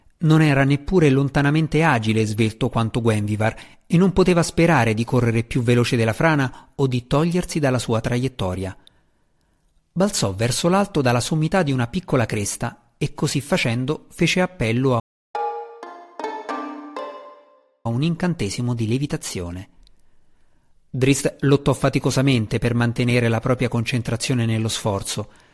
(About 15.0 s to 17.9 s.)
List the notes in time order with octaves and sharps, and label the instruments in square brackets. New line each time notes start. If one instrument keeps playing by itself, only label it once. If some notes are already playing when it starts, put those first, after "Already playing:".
[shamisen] A#4 D5 G#5
F4
D#4 A4
C4 D4 D#4
C5 D5